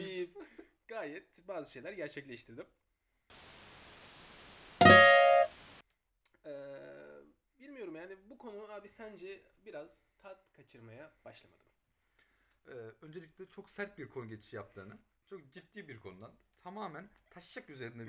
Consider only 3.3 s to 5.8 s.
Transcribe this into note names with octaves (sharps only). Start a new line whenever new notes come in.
C#5 D#5 F5